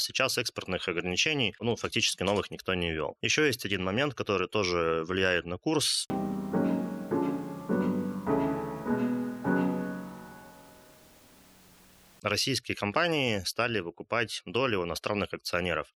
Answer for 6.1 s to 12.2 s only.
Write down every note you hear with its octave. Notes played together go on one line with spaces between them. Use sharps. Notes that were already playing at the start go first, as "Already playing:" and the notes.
Already playing: E2 C3 D#3 G3 C4
G#2 D#3 F#3 A#3 C#4
D3 F3 G#3 C#4 F4
G2 D3 F#3 B3
D2 C#3 E3 A3 C#4
B2 G#3 B3
D#2 C#3 F#3 B3